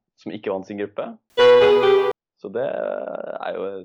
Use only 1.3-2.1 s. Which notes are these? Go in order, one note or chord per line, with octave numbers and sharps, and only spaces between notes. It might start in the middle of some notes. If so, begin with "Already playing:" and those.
B2 B4
B2 G#4
B2 G4